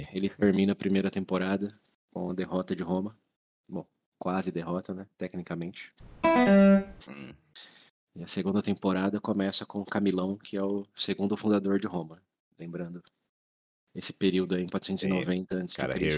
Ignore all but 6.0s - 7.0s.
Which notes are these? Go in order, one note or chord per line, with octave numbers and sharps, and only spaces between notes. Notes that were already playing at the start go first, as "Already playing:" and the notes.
E4
B3
G3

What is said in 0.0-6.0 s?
ele termina a primeira temporada com a derrota de Roma. Bom, quase derrota, né? Tecnicamente.